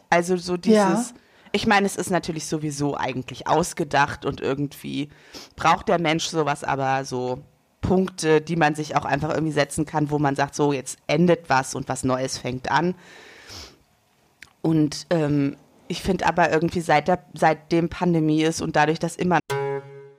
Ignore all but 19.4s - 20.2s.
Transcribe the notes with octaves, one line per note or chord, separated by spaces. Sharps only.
C#3